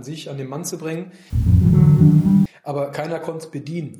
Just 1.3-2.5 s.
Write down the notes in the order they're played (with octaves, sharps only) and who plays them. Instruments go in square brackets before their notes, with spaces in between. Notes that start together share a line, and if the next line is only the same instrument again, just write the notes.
[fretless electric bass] D#1 G#1
A1 F2
G#2 E3 F#3
D3 F#3
D#3 F#3 C4 D4
G3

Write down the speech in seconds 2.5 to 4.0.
Aber keiner konnte es bedienen.